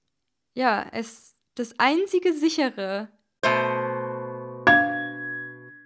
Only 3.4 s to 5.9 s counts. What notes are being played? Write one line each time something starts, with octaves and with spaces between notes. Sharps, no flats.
B2 A3 C5
D4 F5 G#6 A6